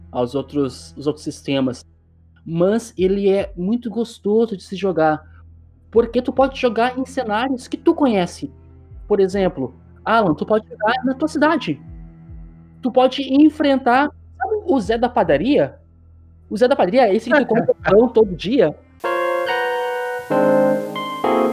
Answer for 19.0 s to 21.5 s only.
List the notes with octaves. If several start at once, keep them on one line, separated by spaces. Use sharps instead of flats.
F4 A#4 C5 C#5 F5
B4 F#5 A#5 F#6 G6
D#3 G#3 C4 D4 C5
C6
A#3 C4 E4 F#4 G#4 A4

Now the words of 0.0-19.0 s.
aos outros, os outros sistemas. Mas ele é muito gostoso de se jogar. Porque tu pode jogar em cenários que tu conhece. Por exemplo, Alan, tu pode jogar na tua cidade. Tu pode enfrentar sabe, o Zé da padaria. O Zé da padaria, esse que tu come pão todo dia.